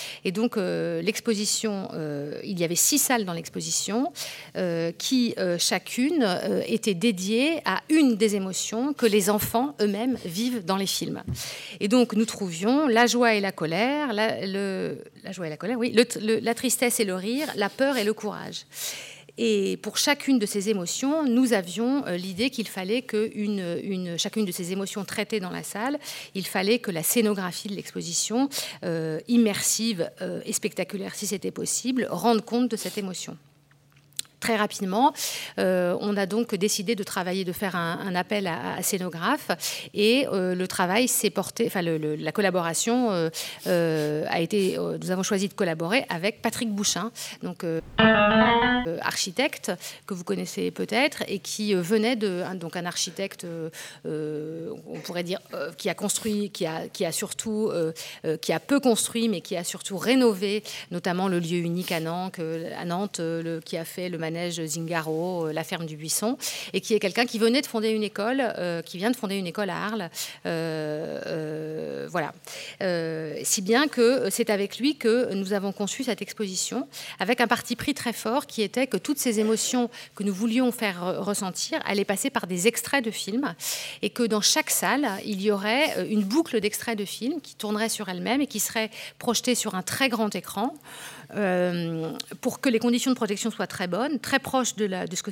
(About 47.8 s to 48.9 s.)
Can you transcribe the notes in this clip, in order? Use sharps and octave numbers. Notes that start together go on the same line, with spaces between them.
A3
G#3
A3
B3
A#3
B3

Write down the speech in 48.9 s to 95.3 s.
architecte que vous connaissez peut-être et qui venait de, donc un architecte, on pourrait dire, qui a construit, qui a, qui a surtout, qui a peu construit mais qui a surtout rénové, notamment le lieu unique à Nantes, à Nantes qui a fait le manège Zingaro, euh, la ferme du Buisson, et qui est quelqu'un qui venait de fonder une école, euh, qui vient de fonder une école à Arles. Euh, voilà. si bien que c'est avec lui que nous avons conçu cette exposition, avec un parti pris très fort qui était que toutes ces émotions que nous voulions faire ressentir allaient passer par des extraits de films, et que dans chaque salle, il y aurait une boucle d'extraits de films qui tournerait sur elle-même et qui serait projetée sur un très grand écran. Euh, pour que les conditions de protection soient très bonnes, très proches de, ce que